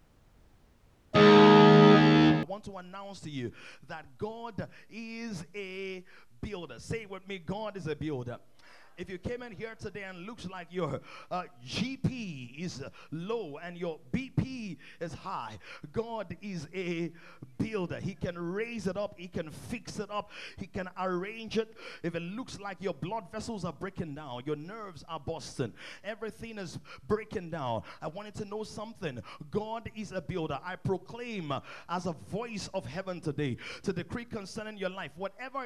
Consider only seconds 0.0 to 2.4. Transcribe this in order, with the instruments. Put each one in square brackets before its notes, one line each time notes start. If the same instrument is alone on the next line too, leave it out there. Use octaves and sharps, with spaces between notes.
[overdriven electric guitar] D#2 [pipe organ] G#3 G#4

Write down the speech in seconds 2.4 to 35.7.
want to announce to you that God is a builder. Say with me, God is a builder. If you came in here today and looks like your uh, GP is low and your BP is high, God is a builder. He can raise it up, He can fix it up, He can arrange it. If it looks like your blood vessels are breaking down, your nerves are busting, everything is breaking down. I wanted to know something. God is a builder. I proclaim as a voice of heaven today to decree concerning your life whatever